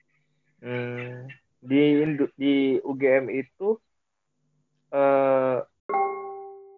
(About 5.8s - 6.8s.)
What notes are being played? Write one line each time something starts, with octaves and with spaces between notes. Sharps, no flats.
G4 G5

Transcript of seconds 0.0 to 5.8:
hmm, di di UGM itu eh,